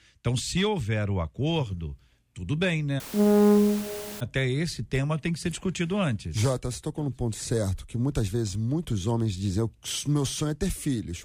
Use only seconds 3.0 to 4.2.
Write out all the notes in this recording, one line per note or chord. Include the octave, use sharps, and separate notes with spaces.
G#3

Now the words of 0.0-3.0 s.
Então, se houver o acordo, tudo bem, né?